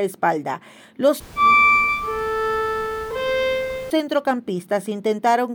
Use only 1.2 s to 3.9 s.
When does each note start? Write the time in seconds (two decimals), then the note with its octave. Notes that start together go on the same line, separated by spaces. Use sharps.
1.38 D6
2.05 A4
3.13 C5